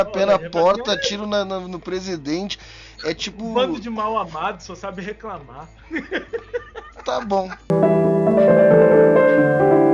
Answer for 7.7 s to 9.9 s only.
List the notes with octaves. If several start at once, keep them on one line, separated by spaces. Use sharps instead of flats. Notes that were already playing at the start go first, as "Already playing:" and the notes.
Already playing: E3 G3 D5
G3 E5
G3
A3 E5
D5
E3 C5
D5
E3 A4
C5
D4 A4
D4 C5
D3
D4 G4
E4